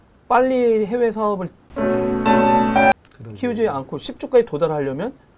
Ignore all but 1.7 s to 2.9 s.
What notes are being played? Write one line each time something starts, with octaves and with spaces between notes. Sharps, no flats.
B2 A3 C#4
B2 A3 C#4 A5
C#4 G5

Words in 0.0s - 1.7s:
빨리 해외 사업을